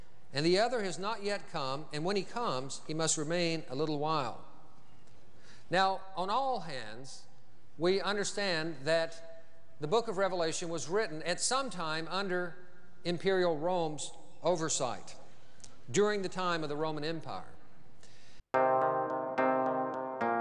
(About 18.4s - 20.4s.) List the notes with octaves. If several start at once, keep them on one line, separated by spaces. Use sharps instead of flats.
C3 D#3 C4
D#3
C3
C3 D#3 C4
D#3
C3
A#2 F3 A#3